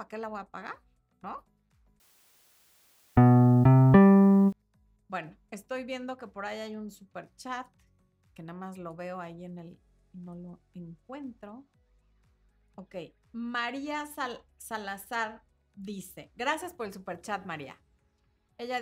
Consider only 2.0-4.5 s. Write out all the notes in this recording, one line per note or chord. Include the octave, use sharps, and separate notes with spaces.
B2
C3
G3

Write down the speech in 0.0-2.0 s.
¿para qué la voy a pagar? ¿No?